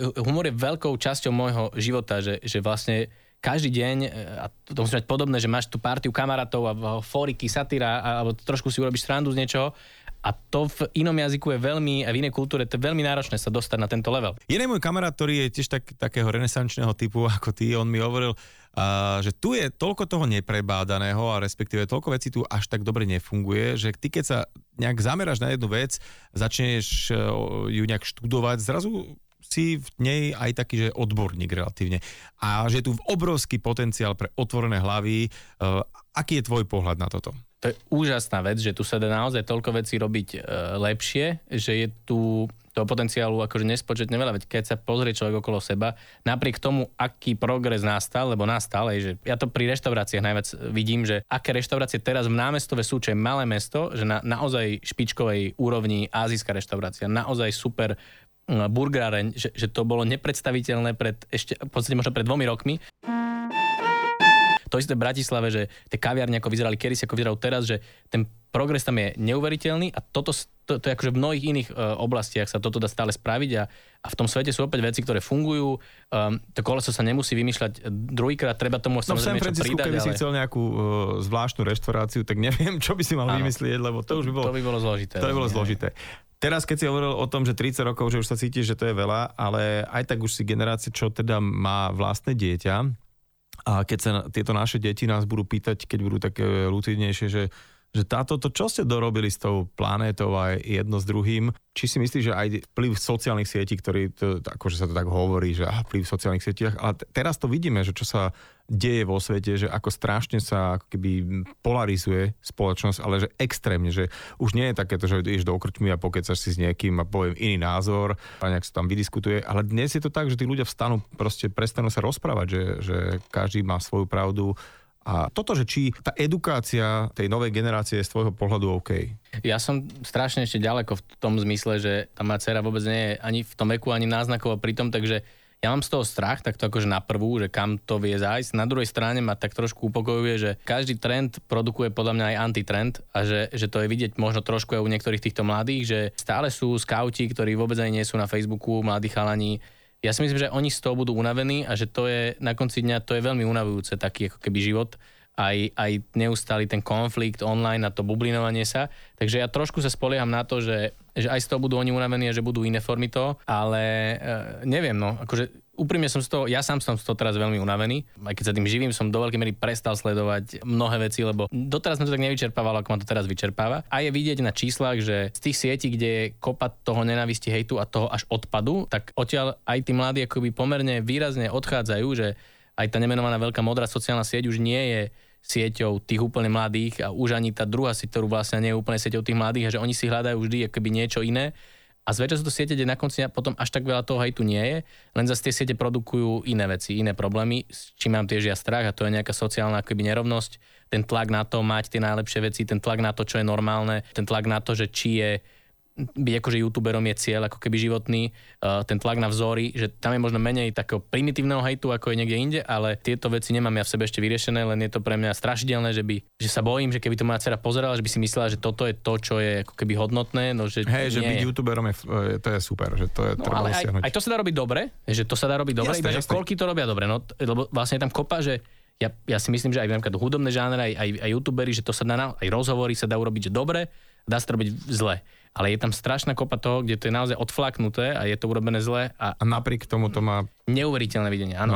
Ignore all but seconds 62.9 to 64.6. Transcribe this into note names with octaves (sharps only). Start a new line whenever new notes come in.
A#3
A5
A#4
A5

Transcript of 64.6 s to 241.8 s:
To isté v Bratislave, že tie kaviarne ako vyzerali kedy ako vyzerajú teraz, že ten progres tam je neuveriteľný a toto, to, to je akože v mnohých iných uh, oblastiach sa toto dá stále spraviť a, a v tom svete sú opäť veci, ktoré fungujú. Um, to koleso sa nemusí vymýšľať druhýkrát, treba tomu no, samozrejme niečo pridať. keby ale... si chcel nejakú uh, zvláštnu reštauráciu, tak neviem, čo by si mal Áno. vymyslieť, lebo to, už by bolo... To by bolo zložité. To by bolo zložité. Teraz, keď si hovoril o tom, že 30 rokov, že už sa cítiš, že to je veľa, ale aj tak už si generácia, čo teda má vlastné dieťa, a keď sa tieto naše deti nás budú pýtať, keď budú také rutinejšie, že že táto, to čo ste dorobili s tou planétou a jedno s druhým, či si myslíš, že aj vplyv sociálnych sietí, ktorý, to, akože sa to tak hovorí, že aha, vplyv v sociálnych sieťach, ale teraz to vidíme, že čo sa deje vo svete, že ako strašne sa ako keby polarizuje spoločnosť, ale že extrémne, že už nie je takéto, že ideš do okrčmy a pokecaš si s niekým a poviem iný názor a nejak sa tam vydiskutuje, ale dnes je to tak, že tí ľudia vstanú, proste prestanú sa rozprávať, že, že každý má svoju pravdu, a toto, že či tá edukácia tej novej generácie je z tvojho pohľadu OK? Ja som strašne ešte ďaleko v tom zmysle, že tá moja dcera vôbec nie je ani v tom veku, ani náznakovo pri tom, takže ja mám z toho strach, tak to akože na prvú, že kam to vie zájsť. Na druhej strane ma tak trošku upokojuje, že každý trend produkuje podľa mňa aj antitrend a že, že to je vidieť možno trošku aj u niektorých týchto mladých, že stále sú skauti, ktorí vôbec aj nie sú na Facebooku, mladí chalani, ja si myslím, že oni z toho budú unavení a že to je na konci dňa to je veľmi unavujúce taký ako keby život aj, aj neustály ten konflikt online a to bublinovanie sa. Takže ja trošku sa spolieham na to, že, že aj z toho budú oni unavení a že budú iné formy to, ale e, neviem, no, akože úprimne som z toho, ja sám som z toho teraz veľmi unavený, aj keď sa tým živím, som do veľkej miery prestal sledovať mnohé veci, lebo doteraz som to tak nevyčerpával, ako ma to teraz vyčerpáva. A je vidieť na číslach, že z tých sietí, kde je kopa toho nenávisti, hejtu a toho až odpadu, tak odtiaľ aj tí mladí akoby pomerne výrazne odchádzajú, že aj tá nemenovaná veľká modrá sociálna sieť už nie je sieťou tých úplne mladých a už ani tá druhá sieť, ktorú vlastne nie je úplne sieťou tých mladých a že oni si hľadajú vždy akoby niečo iné. A zväčša sú to siete, kde na konci potom až tak veľa toho hejtu nie je, len zase tie siete produkujú iné veci, iné problémy, s čím mám tiež ja strach a to je nejaká sociálna akoby nerovnosť, ten tlak na to mať tie najlepšie veci, ten tlak na to, čo je normálne, ten tlak na to, že či je byť akože youtuberom je cieľ ako keby životný, uh, ten tlak na vzory, že tam je možno menej takého primitívneho hejtu ako je niekde inde, ale tieto veci nemám ja v sebe ešte vyriešené, len je to pre mňa strašidelné, že, by, že sa bojím, že keby to moja dcera pozerala, že by si myslela, že toto je to, čo je ako keby hodnotné. No, že Hej, že byť je. youtuberom je, to je super, že to je no, ale aj, aj, to sa dá robiť dobre, že to sa dá robiť dobre, jasne, iba, jasne. že koľky to robia dobre, no, lebo vlastne je tam kopa, že ja, ja si myslím, že aj napríklad hudobné žánre, aj, aj, aj youtuberi, že to sa dá, aj rozhovory sa dá urobiť, že dobre, dá sa to robiť zle. Ale je tam strašná kopa toho, kde to je naozaj odflaknuté a je to urobené zle. A, a napriek tomu to má... Neuveriteľné videnie, áno.